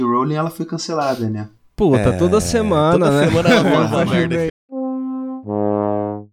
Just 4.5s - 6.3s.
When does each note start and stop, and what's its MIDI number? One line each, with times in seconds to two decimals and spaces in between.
4.72 5.37 60
5.46 6.19 44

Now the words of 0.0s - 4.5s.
Rowling ela foi cancelada, né? Puta, É, toda semana, Toda né? semana ela faz uma merda aí.